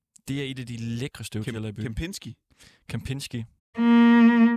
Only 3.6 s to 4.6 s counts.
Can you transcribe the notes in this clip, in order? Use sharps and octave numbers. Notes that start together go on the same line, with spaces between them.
A#3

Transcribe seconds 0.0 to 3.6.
Det er et af de lækreste hoteller i byen. Kempinski. Kempinski.